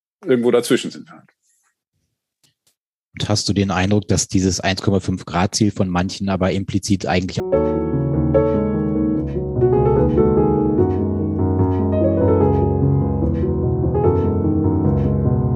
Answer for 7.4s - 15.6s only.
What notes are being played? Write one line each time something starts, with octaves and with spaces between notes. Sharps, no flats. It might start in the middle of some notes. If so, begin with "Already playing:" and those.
Already playing: F#3
D#2 A4 C#5
E3
C#3
D#2
D#2 A4 C#5
G#3
D#3
D#2
C#2
F#3
B2
F#4
C#2 G#4
A4
D#2 G#4 B4
G#3 F#4 A4
D#3 G#4
D#2
F#2 F#4
G#3
D#3
F#2
F#2
G#3
D#5
E3 C#5
F#2 B4
A4
C#2 G#4
F#3
C#3
C#2
E2
F#3
B2
E2
G#4
F#2 F#4 A4
G#3
D#3
F#2
C#2
G#3
B2